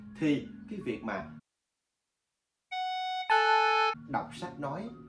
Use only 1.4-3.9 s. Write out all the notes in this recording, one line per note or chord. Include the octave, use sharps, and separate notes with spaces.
F#5
A4 G#5 A5 F#6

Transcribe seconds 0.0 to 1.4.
thì cái việc mà